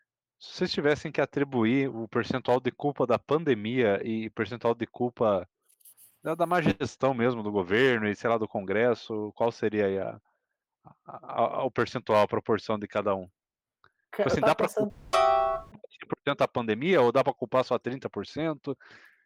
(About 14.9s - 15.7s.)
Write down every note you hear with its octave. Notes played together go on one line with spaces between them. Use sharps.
F#4 G4 E5 D#6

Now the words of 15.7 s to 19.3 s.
culpar 100% a pandemia ou dá para culpar só 30%?